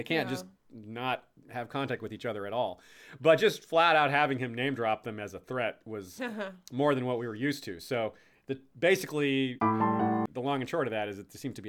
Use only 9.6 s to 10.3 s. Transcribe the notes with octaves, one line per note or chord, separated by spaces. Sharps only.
A2 B5 D6
G3 A5 C6
A2 F#5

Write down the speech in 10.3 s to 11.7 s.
the long and short of that is that there seems to be